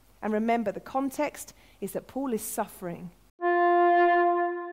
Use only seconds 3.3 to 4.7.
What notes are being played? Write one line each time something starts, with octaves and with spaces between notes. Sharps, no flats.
F4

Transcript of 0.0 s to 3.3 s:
And remember, the context is that Paul is suffering.